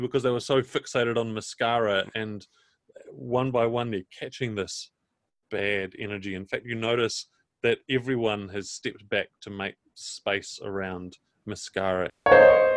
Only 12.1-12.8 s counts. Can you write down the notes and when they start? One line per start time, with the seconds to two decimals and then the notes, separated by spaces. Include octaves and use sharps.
12.26 C#5
12.32 C5 D#5